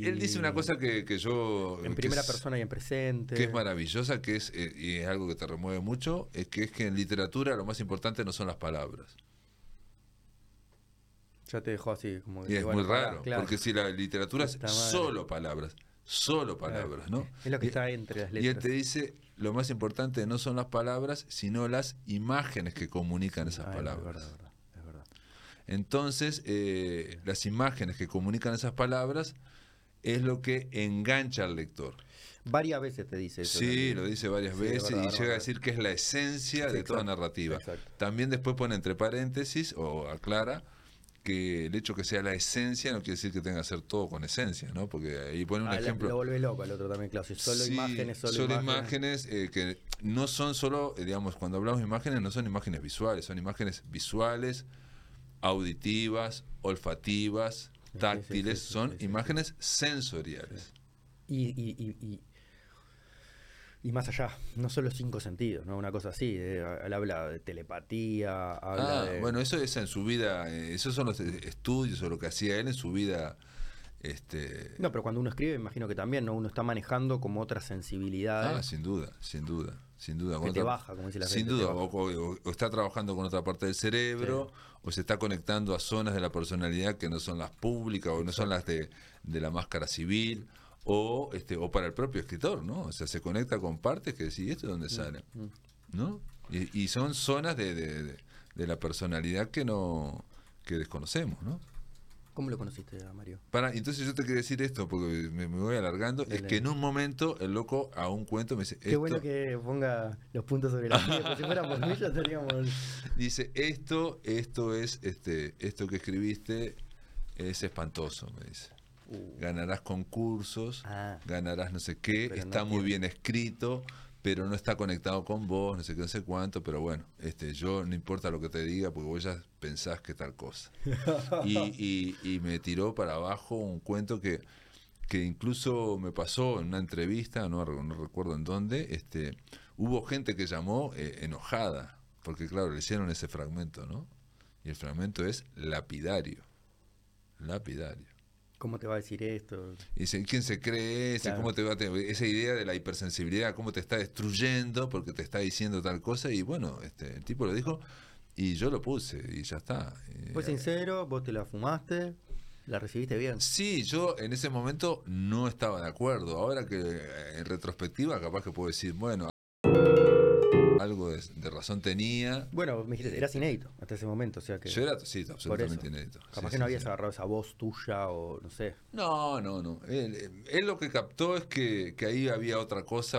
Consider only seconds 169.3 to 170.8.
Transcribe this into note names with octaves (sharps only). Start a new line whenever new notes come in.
E2 C#3 F3 A#4
B4
A#4
B4
G#4 A#4
G#4
E2 C#3 F3 G4 A4